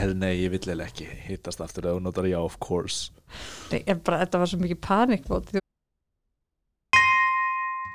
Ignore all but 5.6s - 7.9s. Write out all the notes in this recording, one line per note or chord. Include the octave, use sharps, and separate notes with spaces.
C6 A#6 D#7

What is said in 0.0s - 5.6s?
herri nei, ég vill eiginlega ekki hittast aftur eða þú notar já, of course. Nei, en bara, þetta var svo mikið panikmót þú